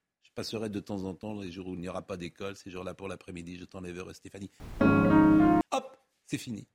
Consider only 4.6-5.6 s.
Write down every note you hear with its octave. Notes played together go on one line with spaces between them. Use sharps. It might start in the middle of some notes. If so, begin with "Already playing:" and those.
G#1 G#2 F3 G#3 C#4
C#4
D#4
F4